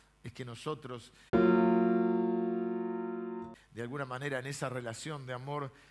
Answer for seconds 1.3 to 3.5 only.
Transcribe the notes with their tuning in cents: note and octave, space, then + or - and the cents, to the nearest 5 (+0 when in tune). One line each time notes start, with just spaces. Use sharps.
F#3 -20 A#3 -30 F4 -25